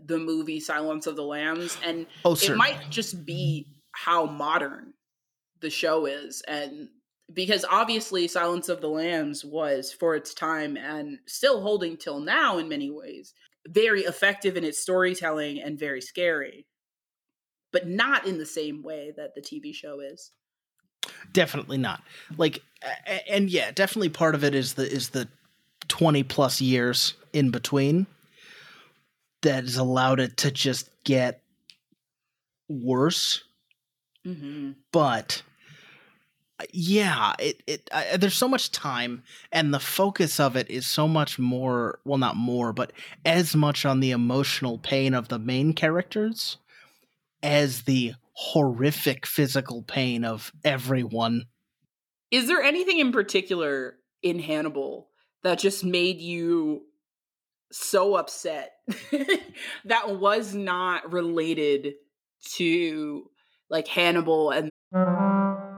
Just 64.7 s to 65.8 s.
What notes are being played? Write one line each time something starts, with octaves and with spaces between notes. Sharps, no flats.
F#3
F3
G3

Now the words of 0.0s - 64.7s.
the movie Silence of the Lambs. And oh, it might just be how modern the show is. And because obviously Silence of the Lambs was for its time and still holding till now in many ways very effective in its storytelling and very scary. But not in the same way that the TV show is. Definitely not. Like and yeah definitely part of it is the is the 20 plus years in between that has allowed it to just get worse. Mm-hmm. but yeah it it there's so much time and the focus of it is so much more well not more but as much on the emotional pain of the main characters as the horrific physical pain of everyone. Is there anything in particular in hannibal that just made you so upset that was not related to like hannibal and